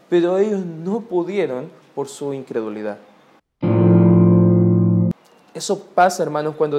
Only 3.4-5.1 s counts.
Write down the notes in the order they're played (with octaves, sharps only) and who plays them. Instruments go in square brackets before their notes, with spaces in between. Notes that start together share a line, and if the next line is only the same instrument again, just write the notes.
[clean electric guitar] A2 F3 D4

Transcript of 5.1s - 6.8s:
Eso pasa, hermanos, cuando